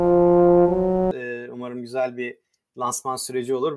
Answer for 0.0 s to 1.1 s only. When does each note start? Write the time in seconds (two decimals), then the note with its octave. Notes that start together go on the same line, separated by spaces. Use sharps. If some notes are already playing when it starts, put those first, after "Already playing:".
Already playing: F3
0.68 F#3